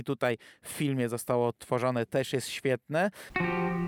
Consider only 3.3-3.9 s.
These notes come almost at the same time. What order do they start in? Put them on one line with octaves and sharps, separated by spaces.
F#4 F3 G4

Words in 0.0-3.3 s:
tutaj w filmie zostało odtworzone, też jest świetne.